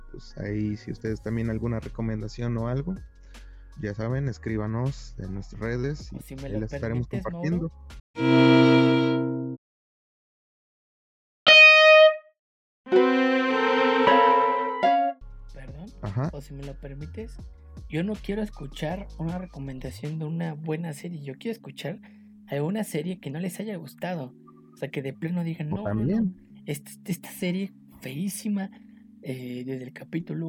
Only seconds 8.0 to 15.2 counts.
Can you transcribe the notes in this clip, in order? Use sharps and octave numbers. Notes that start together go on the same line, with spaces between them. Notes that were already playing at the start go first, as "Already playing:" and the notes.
C3 E4 A#4
D#5
C4 F#4 B4
A4 A#4
C#5 F5 B5
C#4 C#5 F5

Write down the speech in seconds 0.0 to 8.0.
pues ahí si ustedes también alguna recomendación o algo, ya saben, escríbanos en nuestras redes y les estaremos compartiendo.